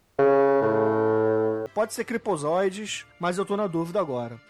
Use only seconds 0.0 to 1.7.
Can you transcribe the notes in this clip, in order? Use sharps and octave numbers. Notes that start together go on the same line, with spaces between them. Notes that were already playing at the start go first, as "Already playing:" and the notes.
C#3
A2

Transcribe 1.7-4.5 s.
Pode ser Cripozoides, mas eu tô na dúvida agora.